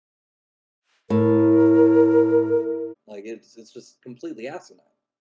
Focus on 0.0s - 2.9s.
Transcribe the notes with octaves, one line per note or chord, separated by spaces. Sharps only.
A2 A#4